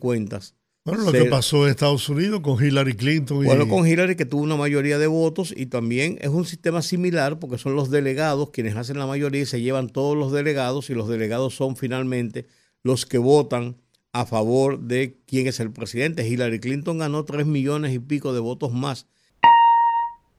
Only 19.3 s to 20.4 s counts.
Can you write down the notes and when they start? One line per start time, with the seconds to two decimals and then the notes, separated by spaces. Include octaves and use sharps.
19.44 A#5